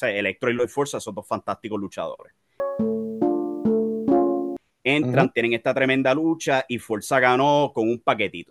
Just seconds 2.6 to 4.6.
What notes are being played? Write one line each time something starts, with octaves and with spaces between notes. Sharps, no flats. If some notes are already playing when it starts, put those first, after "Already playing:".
Already playing: C#5
A3
D4 F4
A3
C#4 F4